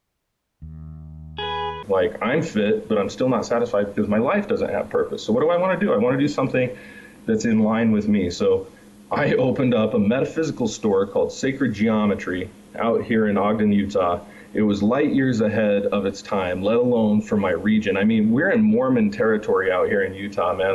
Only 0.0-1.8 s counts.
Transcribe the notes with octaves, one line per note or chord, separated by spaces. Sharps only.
D#2
G#4 B4